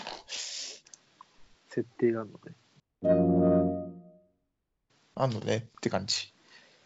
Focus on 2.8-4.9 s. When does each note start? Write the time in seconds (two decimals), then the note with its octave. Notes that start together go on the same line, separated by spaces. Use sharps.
3.03 F#2 F3 A#3 D#5
3.38 D#5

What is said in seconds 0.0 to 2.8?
設定があるのね。